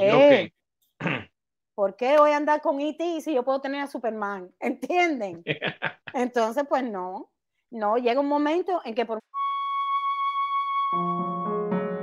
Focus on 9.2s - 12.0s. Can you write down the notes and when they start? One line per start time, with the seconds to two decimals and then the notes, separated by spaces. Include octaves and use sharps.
9.34 C#6
10.92 F3
11.19 F#3
11.45 G#3
11.71 F#3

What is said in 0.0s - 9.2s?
yo qué? ¿Por qué voy a andar con E.T. si yo puedo tener a Superman? ¿Entienden? Entonces, pues no. No, llega un momento en que por